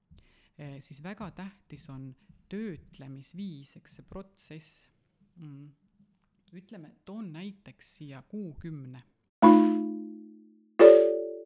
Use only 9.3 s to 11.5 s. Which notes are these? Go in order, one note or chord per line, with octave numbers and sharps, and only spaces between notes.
A3 D#4 F4
F4 G4 A4 C#5 D5